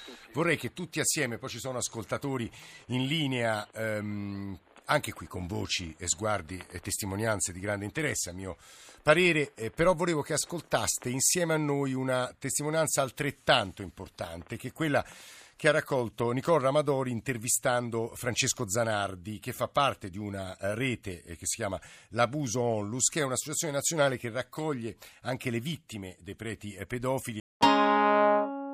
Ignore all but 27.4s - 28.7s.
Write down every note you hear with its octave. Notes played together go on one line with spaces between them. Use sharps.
G#3 C#4 D#5 G#5 A#5 C6